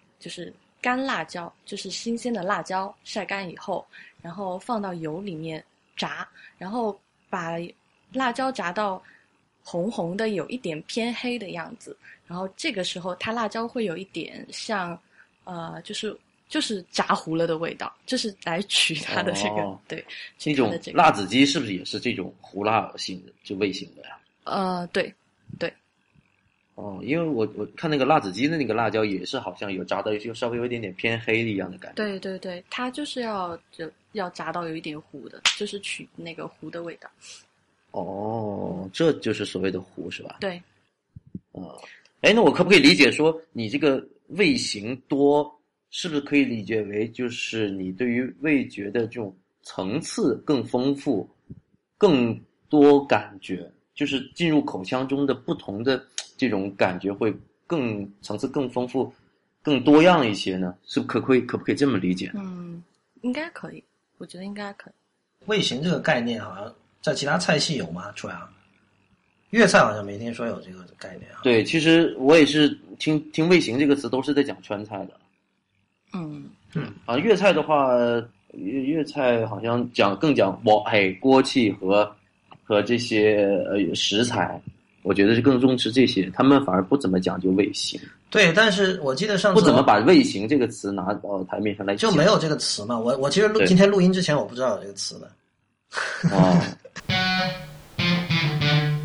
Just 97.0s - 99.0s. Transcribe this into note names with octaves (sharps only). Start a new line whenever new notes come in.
F#3
F3
E3
D3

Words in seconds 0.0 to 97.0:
就是干辣椒，就是新鲜的辣椒晒干以后，然后放到油里面炸，然后把辣椒炸到。红红的，有一点偏黑的样子，然后这个时候它辣椒会有一点像，呃，就是就是炸糊了的味道，就是来取它的这个对。这种辣子鸡是不是也是这种胡辣型的就味型的呀？呃，对，对。哦，因为我我看那个辣子鸡的那个辣椒也是好像有炸到就稍微有一点点偏黑的一样的感觉。对对对，它就是要就要炸到有一点糊的，就是取那个糊的味道。哦，这就是所谓的糊是吧？对。啊，哎，那我可不可以理解说，你这个味型多，是不是可以理解为就是你对于味觉的这种层次更丰富、更多感觉，就是进入口腔中的不同的这种感觉会更层次更丰富、更多样一些呢？是可不可以可不可以这么理解？嗯，应该可以，我觉得应该可以。味型这个概念好像。在其他菜系有吗？出阳，粤菜好像没听说有这个概念啊。对，其实我也是听听“味型”这个词，都是在讲川菜的。嗯嗯啊，粤菜的话，粤粤菜好像讲更讲锅嘿锅气和和这些呃食材，我觉得是更重视这些，他们反而不怎么讲究味型。对，但是我记得上次不怎么把“味型”这个词拿到台面上来，就没有这个词嘛。我我其实录今天录音之前我不知道有这个词的。哦，